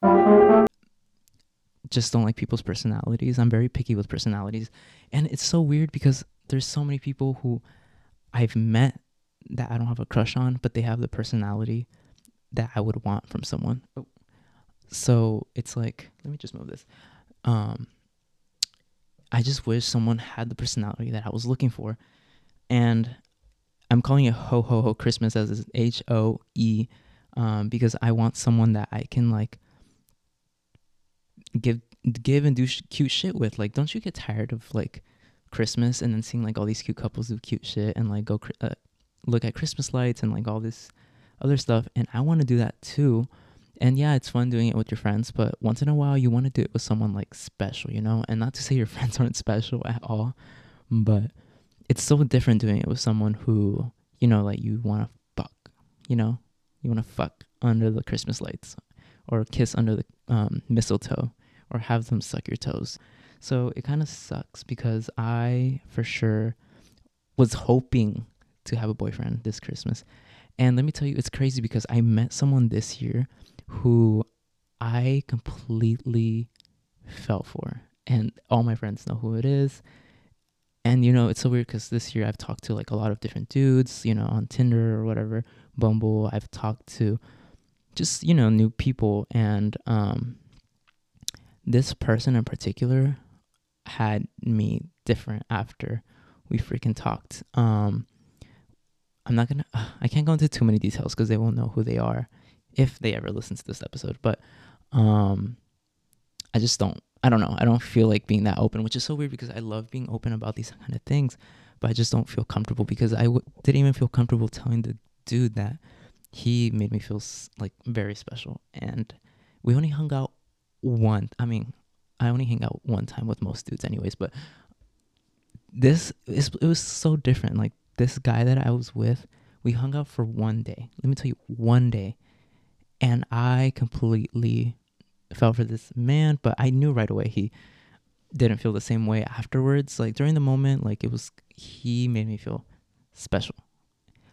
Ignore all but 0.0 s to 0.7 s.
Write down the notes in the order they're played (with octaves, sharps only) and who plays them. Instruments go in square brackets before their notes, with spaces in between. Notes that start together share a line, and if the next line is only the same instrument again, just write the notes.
[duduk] G3 [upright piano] F4
[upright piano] G4
[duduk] G#3 [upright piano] G#4
[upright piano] G4
[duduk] A3